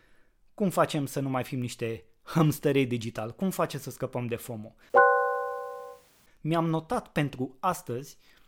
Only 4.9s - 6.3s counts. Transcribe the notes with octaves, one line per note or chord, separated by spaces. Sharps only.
B4 C#5 G5 C6 F#6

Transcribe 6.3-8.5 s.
Mi-am notat pentru astăzi